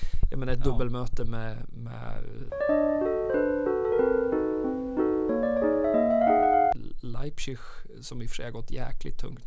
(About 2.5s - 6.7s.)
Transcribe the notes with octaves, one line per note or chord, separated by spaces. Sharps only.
C#5
D5
D4 D#5
F#4 A4
C5
D4 B4
F#4 A4
A4
A#4
C4 B4
D#4 F#4 A4
C4
D#4 F#4 A4
A#3 C#5
D5
C#5
D#4 G#4
E5
A#3 D#5
E5
F5
D#4 G#4 F#5
F#5
F5